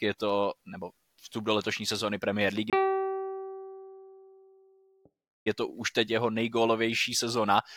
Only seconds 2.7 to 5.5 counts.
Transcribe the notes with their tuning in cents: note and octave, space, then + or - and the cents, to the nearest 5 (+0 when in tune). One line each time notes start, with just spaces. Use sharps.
G4 -35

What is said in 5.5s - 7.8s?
Je to už teď jeho nejgólovější sezona